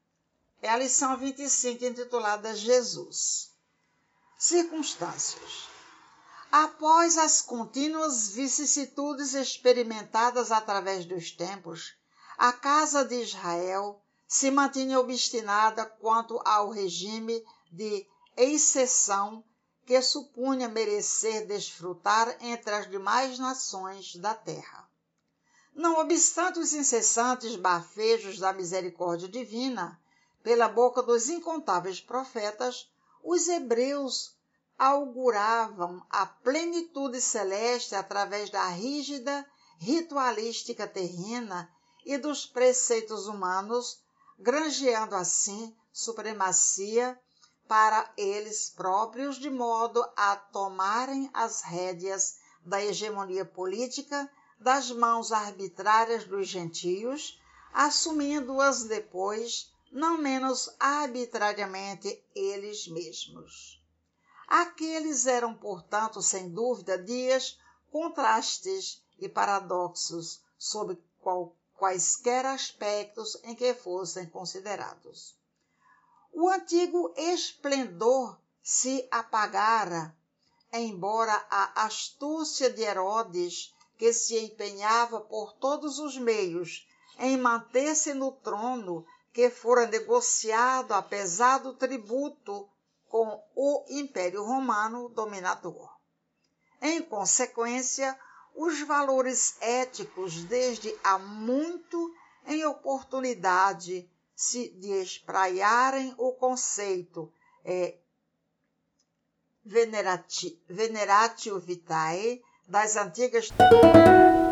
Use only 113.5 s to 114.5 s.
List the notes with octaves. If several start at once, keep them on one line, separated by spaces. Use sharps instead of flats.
F#5
A#4
E4
E4
F#4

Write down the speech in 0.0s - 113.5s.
é a lição 25, intitulada Jesus. Circunstâncias. Após as contínuas vicissitudes experimentadas através dos tempos, a casa de Israel se mantinha obstinada quanto ao regime de exceção que supunha merecer desfrutar entre as demais nações da terra. Não obstante os incessantes bafejos da misericórdia divina, pela boca dos incontáveis profetas, os hebreus auguravam a plenitude celeste através da rígida ritualística terrena e dos preceitos humanos granjeando assim supremacia para eles próprios, de modo a tomarem as rédeas da hegemonia política das mãos arbitrárias dos gentios, assumindo-as depois, não menos arbitrariamente, eles mesmos. Aqueles eram, portanto, sem dúvida, dias contrastes e paradoxos sob qual, quaisquer aspectos em que fossem considerados. O antigo esplendor se apagara, embora a astúcia de Herodes, que se empenhava por todos os meios em manter-se no trono que fora negociado a pesado tributo com o Império Romano dominador. Em consequência, os valores éticos, desde há muito em oportunidade de espraiarem o conceito é, veneratio vitae das antigas